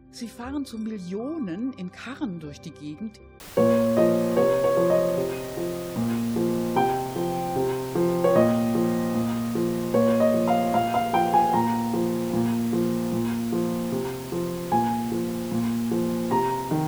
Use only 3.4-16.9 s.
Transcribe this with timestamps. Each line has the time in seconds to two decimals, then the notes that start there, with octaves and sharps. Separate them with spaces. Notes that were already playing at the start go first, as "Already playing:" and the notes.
3.57 A#2 C#5
3.97 F3 D#5
4.37 C3 C#5
4.64 C#5
4.77 F3
4.90 D#5
5.17 C3
5.57 F3
5.96 A#2
6.36 F3
6.76 C3 G5
7.16 F3
7.56 C3
7.95 F3
8.24 C#5
8.35 A#2 D#5
8.75 F3
9.15 A#2
9.55 F3
9.94 A#2 C#5
10.20 D#5
10.34 F3
10.48 F5
10.73 A#2 F5
10.94 F5
11.13 F3 G5
11.33 G#5
11.53 A#2 A#5
11.93 F3
12.33 A#2
12.73 F3
13.12 A#2
13.52 F3
13.92 C3
14.32 F3
14.72 A#2 G#5
15.12 F3
15.51 A#2
15.91 F3
16.31 C3 A#5
16.71 D#3